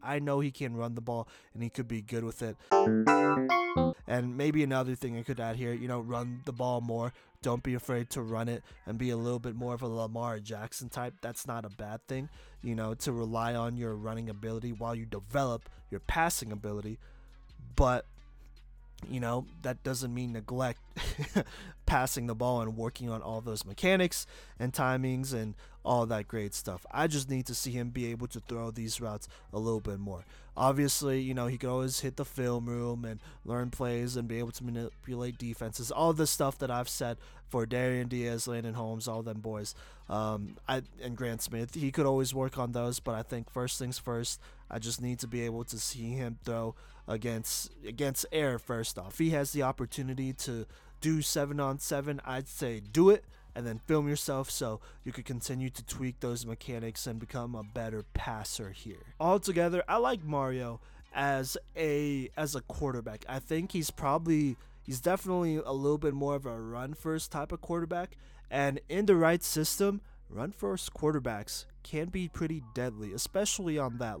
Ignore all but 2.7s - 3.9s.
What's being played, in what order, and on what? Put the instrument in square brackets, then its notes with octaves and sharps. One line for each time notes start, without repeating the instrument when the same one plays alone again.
[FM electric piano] G3 F4 G4 A4
A2
D3 G4 B4 D5 F5 E6
C3
F4 C6 C#6
E2 C4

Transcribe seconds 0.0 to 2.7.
I know he can run the ball and he could be good with it.